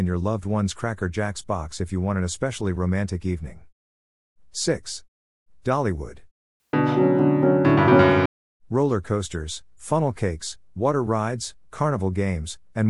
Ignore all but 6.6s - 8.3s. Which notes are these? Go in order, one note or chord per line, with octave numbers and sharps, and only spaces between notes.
B2 D3
F#3 C#4
D3
F#3 C#4
A2 D3
G2
G2 F#3 C#4
F#2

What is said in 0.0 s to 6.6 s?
in your loved one's Cracker Jacks box if you want an especially romantic evening. 6. Dollywood